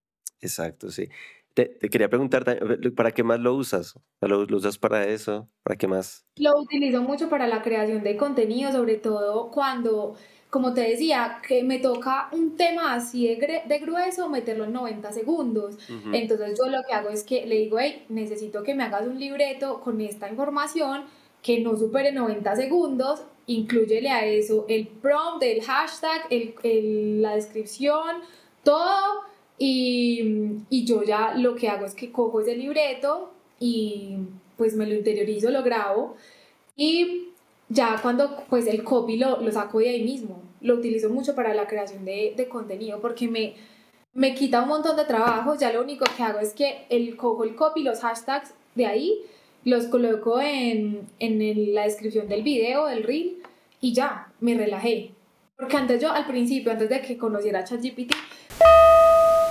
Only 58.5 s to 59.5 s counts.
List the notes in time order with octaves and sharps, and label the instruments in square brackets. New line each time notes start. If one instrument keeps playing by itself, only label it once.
[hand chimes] E5 D#6